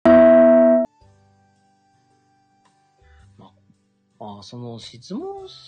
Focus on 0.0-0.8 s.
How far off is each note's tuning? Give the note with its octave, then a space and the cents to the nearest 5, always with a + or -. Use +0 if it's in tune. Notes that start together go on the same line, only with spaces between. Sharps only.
B3 +0 E4 -5 E5 +0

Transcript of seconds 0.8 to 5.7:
まあ、あその質問